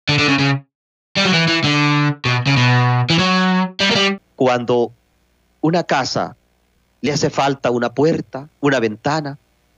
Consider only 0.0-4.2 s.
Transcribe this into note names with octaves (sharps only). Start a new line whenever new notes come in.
D3
D3
C#3
C#3
G3
F#3
E3
E3
D3
B2
C#3
B2
E3
F#3
G3
A#3
G3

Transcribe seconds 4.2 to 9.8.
cuando una casa le hace falta una puerta, una ventana,